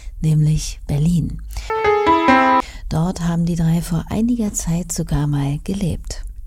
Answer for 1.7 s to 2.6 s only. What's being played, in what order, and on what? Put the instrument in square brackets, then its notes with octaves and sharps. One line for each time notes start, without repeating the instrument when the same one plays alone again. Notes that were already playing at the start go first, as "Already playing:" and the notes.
Already playing: [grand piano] A4
G#4
E4
C4